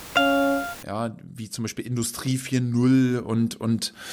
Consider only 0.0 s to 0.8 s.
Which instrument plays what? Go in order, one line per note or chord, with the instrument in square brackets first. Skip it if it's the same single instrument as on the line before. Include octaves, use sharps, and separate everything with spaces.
[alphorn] C#4 [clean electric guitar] F5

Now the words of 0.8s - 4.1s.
ja, wie zum Beispiel Industrie 4.0 und, und,